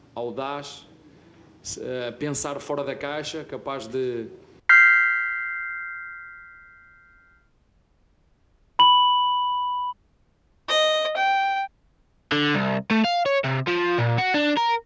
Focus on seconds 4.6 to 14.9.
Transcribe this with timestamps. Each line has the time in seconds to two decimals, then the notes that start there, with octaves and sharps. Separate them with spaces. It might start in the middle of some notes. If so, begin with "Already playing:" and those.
4.69 F6 G6 B6 C7
8.79 B5 F#7
10.68 D#5
11.17 G5
12.32 D3
12.55 C2
12.91 A3
13.04 F5
13.26 C#5
13.44 C3
13.68 F3
13.99 A#2
14.18 F#4
14.34 D4
14.57 A#4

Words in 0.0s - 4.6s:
audaz, uh, pensar fora da caixa, capaz de,